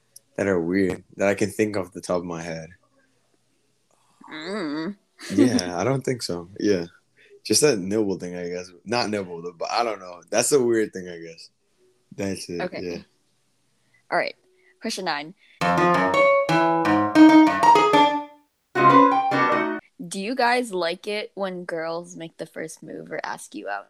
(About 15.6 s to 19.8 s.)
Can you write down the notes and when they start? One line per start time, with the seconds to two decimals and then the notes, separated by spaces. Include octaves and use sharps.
15.61 F2
15.77 F3
15.94 F#2
16.14 C#5
16.49 E3
16.85 G#2
17.15 D#4
17.29 D#4
17.47 G2
17.63 A#5
17.75 G#4
17.93 D4
18.75 C#3 G#3 C4 F4 F#4
18.89 C#4 B4 C5
19.11 G5
19.31 G3 B3 D4 F#4 A#4
19.52 A3 D#4 F#4